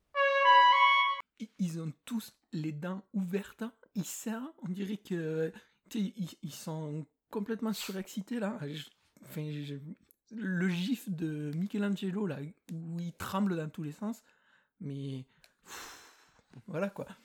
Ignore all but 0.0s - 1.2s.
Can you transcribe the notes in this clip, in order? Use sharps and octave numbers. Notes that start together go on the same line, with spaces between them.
C#5
B5
C#6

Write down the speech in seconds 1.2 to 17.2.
ils ont tous les dents ouvertes, ils serrent, on dirait que ils, ils, sont complètement surexcités là. enfin, le gif de Michelangelo là où il tremble dans tous les sens, mais voilà quoi.